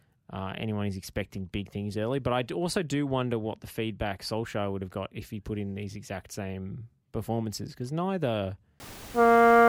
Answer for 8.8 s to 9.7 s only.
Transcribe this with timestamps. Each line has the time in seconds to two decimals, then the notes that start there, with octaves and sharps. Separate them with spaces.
9.17 A#3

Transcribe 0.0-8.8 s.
uh, anyone is expecting big things early. But I also do wonder what the feedback Solskjaer would have got if he put in these exact same performances, because neither